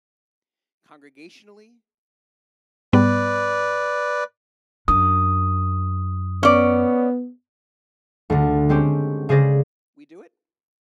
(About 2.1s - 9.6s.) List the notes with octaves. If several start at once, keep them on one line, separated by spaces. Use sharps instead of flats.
G#2 G3 B3 B4 D5
F#2 D4 D#6
B3 C#4 D5
D2 D3
G#3 C4 C#4 G4
C#3 G#4 C5 D5 A#6